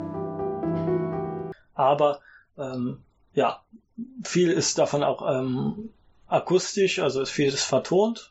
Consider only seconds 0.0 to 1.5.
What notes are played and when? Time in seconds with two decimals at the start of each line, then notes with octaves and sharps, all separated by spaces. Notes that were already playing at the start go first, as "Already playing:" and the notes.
Already playing: G2 E3 D4 E4
0.14 G4
0.39 G4
0.63 G2 E3 E4
0.87 F#4
1.13 G4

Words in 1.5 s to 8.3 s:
Aber ähm, ja, viel ist davon auch ähm, akustisch, also ist vieles vertont.